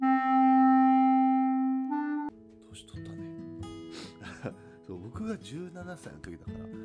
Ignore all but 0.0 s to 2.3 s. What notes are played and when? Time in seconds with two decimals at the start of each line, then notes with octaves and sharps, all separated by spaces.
0.02 C4
1.88 D4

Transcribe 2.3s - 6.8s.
年取ったね。そう僕が17歳の時だから